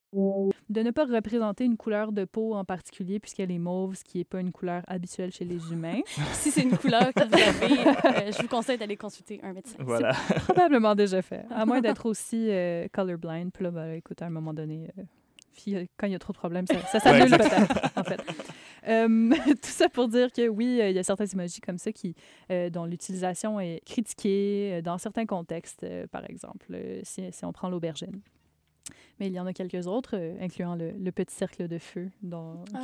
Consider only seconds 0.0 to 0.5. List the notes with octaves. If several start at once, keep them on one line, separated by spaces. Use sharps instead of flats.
G3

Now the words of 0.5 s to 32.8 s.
de ne pas représenter une couleur de peau en particulier, puisqu'elle est mauve, ce qui n'est pas une couleur habituelle chez les humains. si c'est une couleur que vous avez, euh, je vous conseille d'aller consulter un médecin. Voilà. probablement déjà fait, à moins d'être aussi euh, colorblind. Puis là, ben, écoute, à un moment donné, quand il y a trop de problèmes, ça, ça s'annule peut-être, en fait. Euh, tout ça pour dire que oui, euh, il y a certains emojis comme ça qui, euh, dont l'utilisation est critiquée dans certains contextes, par exemple, si, si, on prend l'aubergine. Mais il y en a quelques autres, incluant le, petit cercle de feu dont, ah